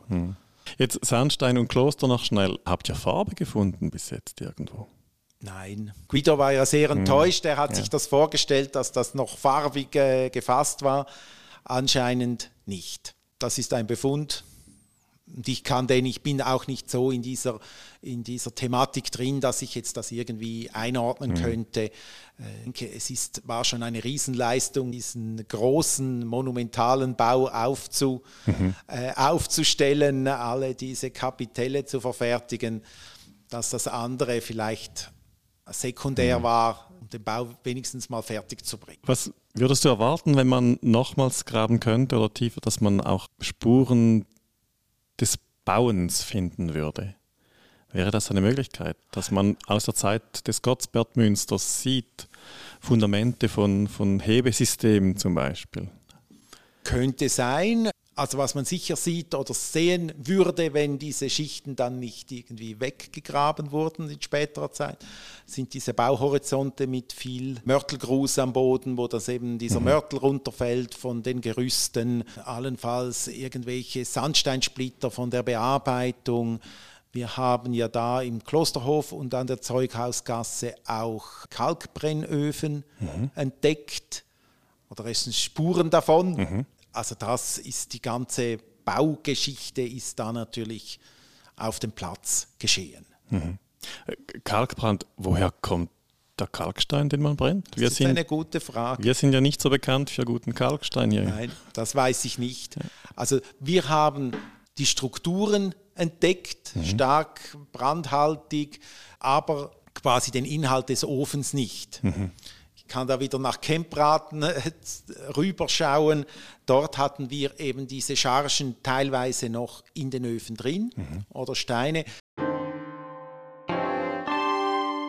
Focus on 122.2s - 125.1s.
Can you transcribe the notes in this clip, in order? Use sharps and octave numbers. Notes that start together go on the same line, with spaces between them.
D3 D#3 C4
G2 F3 C4 C#4 D#4
D4 G4 A5 C6